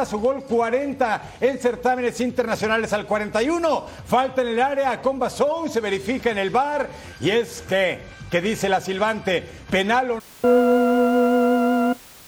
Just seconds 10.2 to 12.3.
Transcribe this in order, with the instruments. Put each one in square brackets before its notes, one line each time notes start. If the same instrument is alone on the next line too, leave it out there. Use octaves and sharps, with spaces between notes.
[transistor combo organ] B3 F5 [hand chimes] B4